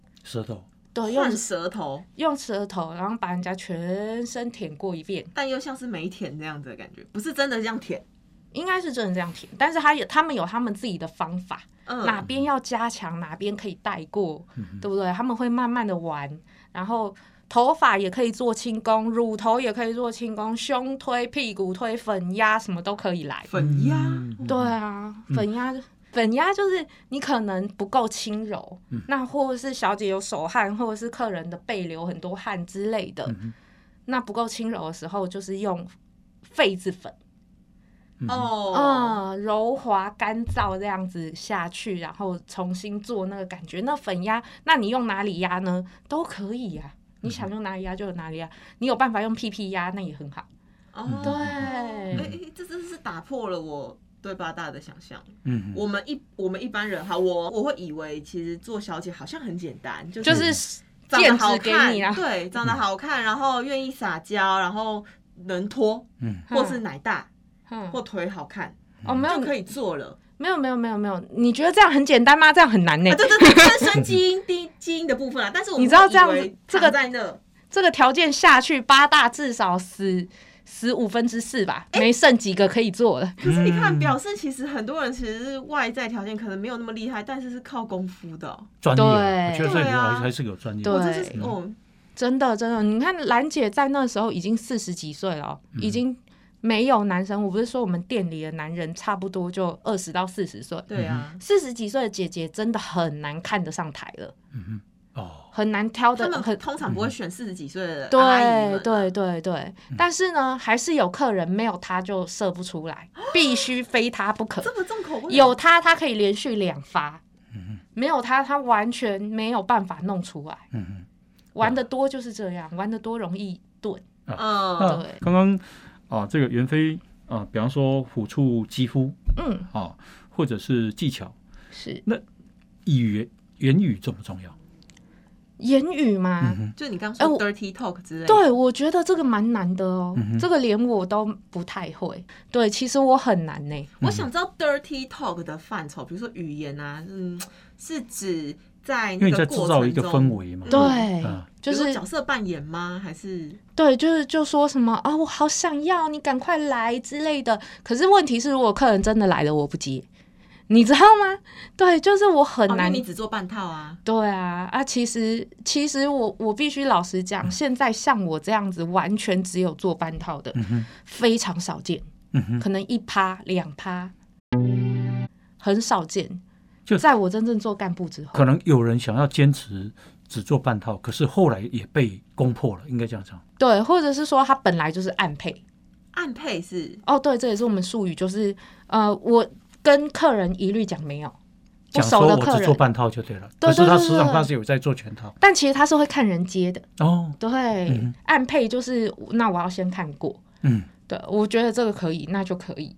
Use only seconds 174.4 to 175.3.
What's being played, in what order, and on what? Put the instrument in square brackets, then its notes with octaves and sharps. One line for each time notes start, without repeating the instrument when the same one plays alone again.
[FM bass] B2 [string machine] G3 D4 G4